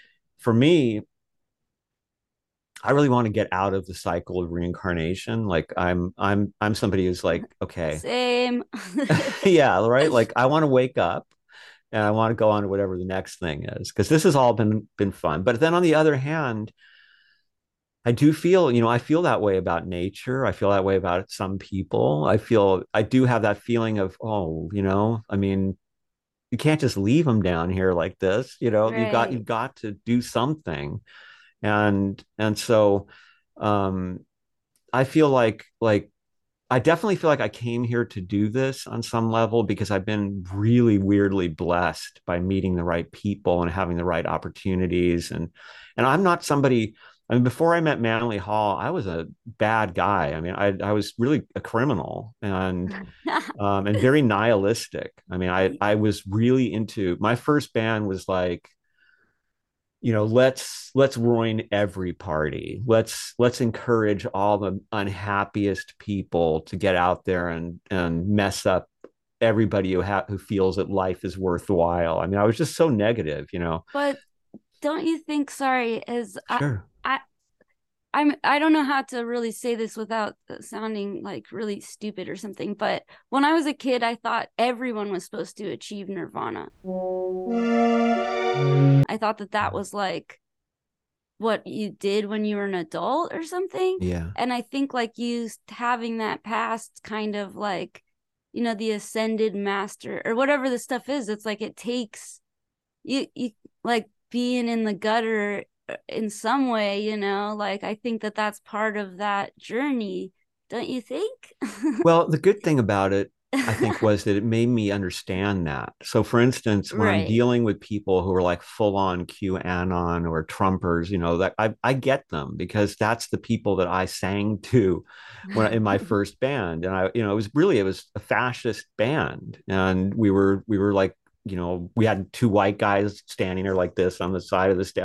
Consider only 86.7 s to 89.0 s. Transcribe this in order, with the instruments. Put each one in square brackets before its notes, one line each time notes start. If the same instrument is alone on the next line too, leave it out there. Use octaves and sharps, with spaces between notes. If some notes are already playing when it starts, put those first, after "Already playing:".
[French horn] F#3
[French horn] A#3 [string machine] D5 E5 F5
[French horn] F#4 [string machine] A#4 F#5 D6
[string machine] C#3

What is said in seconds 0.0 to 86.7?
for me, I really want to get out of the cycle of reincarnation. Like I'm I'm I'm somebody who's like, okay, Same. yeah, right. Like I want to wake up and I want to go on to whatever the next thing is because this has all been been fun. But then on the other hand, I do feel, you know, I feel that way about nature. I feel that way about some people. I feel I do have that feeling of, oh, you know, I mean, you can't just leave them down here like this. You know, you got you've got to do something. And and so um I feel like like I definitely feel like I came here to do this on some level because I've been really weirdly blessed by meeting the right people and having the right opportunities and and I'm not somebody I mean before I met Manly Hall I was a bad guy. I mean I I was really a criminal and um and very nihilistic. I mean I I was really into my first band was like you know let's let's ruin every party let's let's encourage all the unhappiest people to get out there and and mess up everybody who ha- who feels that life is worthwhile i mean i was just so negative you know but don't you think, sorry, as I, sure I'm I don't know how to really say this without sounding like really stupid or something, but when I was a kid, I thought everyone was supposed to achieve nirvana.